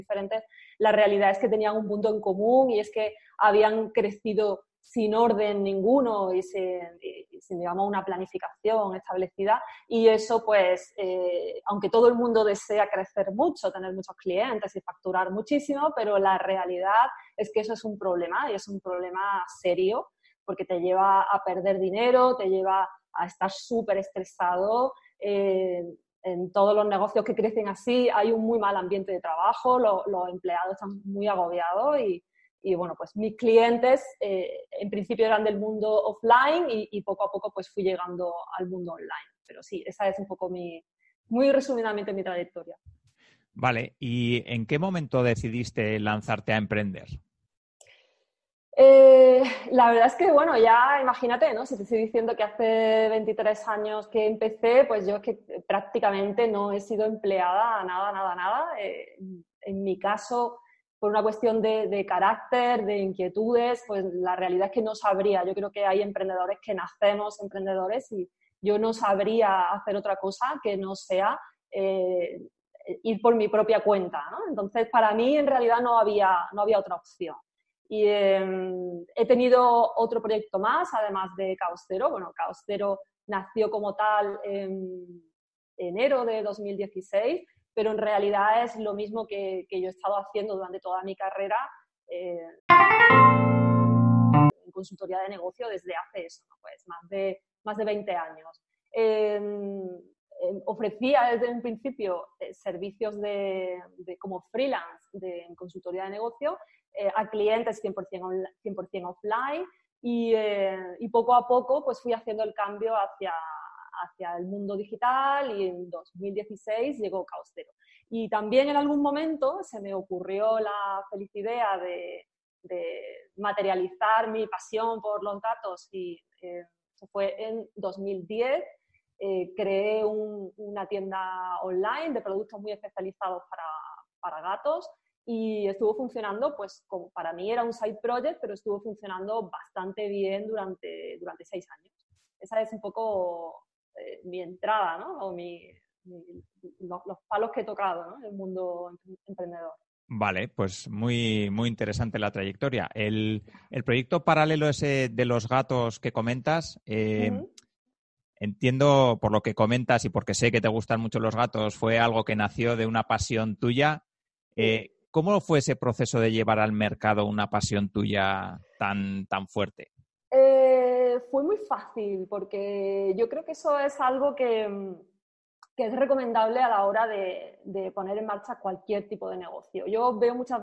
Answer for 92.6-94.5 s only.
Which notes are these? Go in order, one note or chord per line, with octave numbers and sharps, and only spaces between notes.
F4
G4
A4
A#4
A#2 F3 C4 A4 C5
D3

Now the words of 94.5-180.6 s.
en consultoría de negocio desde hace eso, ¿no? pues más de, más de 20 años. Eh, ofrecía desde un principio eh, servicios de, de, como freelance de, en consultoría de negocio eh, a clientes 100%, on, 100 offline y, eh, y, poco a poco pues fui haciendo el cambio hacia, hacia el mundo digital y en 2016 llegó Caos Cero. Y también en algún momento se me ocurrió la feliz idea de, de materializar mi pasión por los datos y eh, fue en 2010 eh, creé un, una tienda online de productos muy especializados para, para, gatos y estuvo funcionando, pues como para mí era un side project, pero estuvo funcionando bastante bien durante, durante seis años. Esa es un poco eh, mi entrada, ¿no? O mi, mi, los, los, palos que he tocado ¿no? en el mundo emprendedor. Vale, pues muy, muy interesante la trayectoria. El, el proyecto paralelo ese de los gatos que comentas, eh, uh -huh. Entiendo por lo que comentas y porque sé que te gustan mucho los gatos, fue algo que nació de una pasión tuya. Eh, ¿Cómo fue ese proceso de llevar al mercado una pasión tuya tan, tan fuerte? Eh, fue muy fácil porque yo creo que eso es algo que, que es recomendable a la hora de, poner en marcha cualquier tipo de negocio. Yo veo muchas